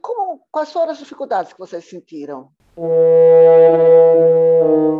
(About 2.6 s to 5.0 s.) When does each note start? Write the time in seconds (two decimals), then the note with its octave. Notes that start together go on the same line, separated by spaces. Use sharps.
2.79 E3
3.70 E3
4.16 E3
4.62 D#3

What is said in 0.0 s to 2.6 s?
como, quais foram as dificuldades que vocês sentiram?